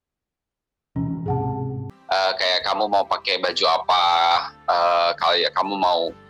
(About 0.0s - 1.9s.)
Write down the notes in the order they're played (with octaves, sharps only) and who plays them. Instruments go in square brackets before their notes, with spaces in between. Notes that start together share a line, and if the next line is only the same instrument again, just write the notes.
[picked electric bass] D2 B2 E3 [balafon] C#4
[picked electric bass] G#2 C3 [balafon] G#4 F#5 A5